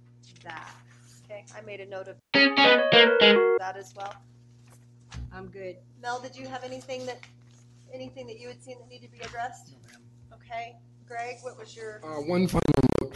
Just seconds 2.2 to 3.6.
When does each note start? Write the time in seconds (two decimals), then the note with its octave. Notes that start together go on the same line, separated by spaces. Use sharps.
2.35 C#4 G#4
2.58 C#4
2.64 B3 D#5
2.78 C#5
2.93 A#3 B4
3.07 A#4
3.22 G#3 A#4
3.36 F#4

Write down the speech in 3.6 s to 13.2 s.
that as well. I'm good. Mel, did you have anything that, anything that you had seen that needed to be addressed? No, ma'am. Okay, Greg, what was your? Uh, one final note